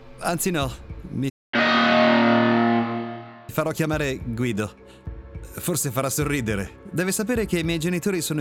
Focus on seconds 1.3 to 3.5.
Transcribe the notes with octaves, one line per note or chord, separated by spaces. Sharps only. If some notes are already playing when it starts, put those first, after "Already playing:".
A#2 D#5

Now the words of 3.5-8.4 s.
farò chiamare Guido. Forse farà sorridere. Deve sapere che i miei genitori sono